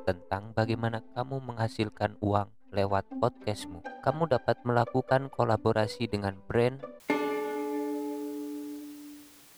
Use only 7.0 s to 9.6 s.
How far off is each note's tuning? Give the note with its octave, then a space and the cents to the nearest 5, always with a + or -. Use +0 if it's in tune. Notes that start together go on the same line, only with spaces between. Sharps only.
D4 +0 G#4 +45